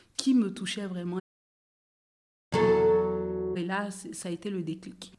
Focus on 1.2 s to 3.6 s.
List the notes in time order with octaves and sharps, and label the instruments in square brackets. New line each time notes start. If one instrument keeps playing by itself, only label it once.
[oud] E2 F#3 A4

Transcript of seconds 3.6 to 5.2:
Et là, ça a été le déclic.